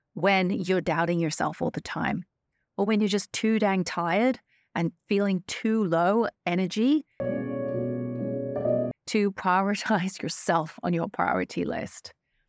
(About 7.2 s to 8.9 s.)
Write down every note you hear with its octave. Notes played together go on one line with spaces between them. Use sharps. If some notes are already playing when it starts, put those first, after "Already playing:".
Already playing: B2 C#5 D5
G#3 C#4
B2
G#3 C#4
D5
B2 D#5